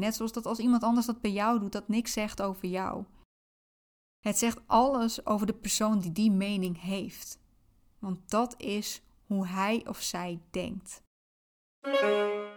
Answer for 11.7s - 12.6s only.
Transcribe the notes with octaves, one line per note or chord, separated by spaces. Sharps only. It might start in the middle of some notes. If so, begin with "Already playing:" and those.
C#4
C#5
G#3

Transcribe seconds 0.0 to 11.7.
Net zoals dat als iemand anders dat bij jou doet, dat niks zegt over jou. Het zegt alles over de persoon die die mening heeft. Want dat is hoe hij of zij denkt.